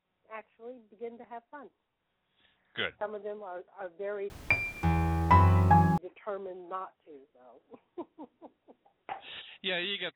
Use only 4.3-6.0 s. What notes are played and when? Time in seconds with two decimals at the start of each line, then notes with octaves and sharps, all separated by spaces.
4.50 D7
4.83 E2
5.31 F#2 C4 B5 E6
5.71 E3 G#5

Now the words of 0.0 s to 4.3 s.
actually begin to have fun. Good. Some of them are are very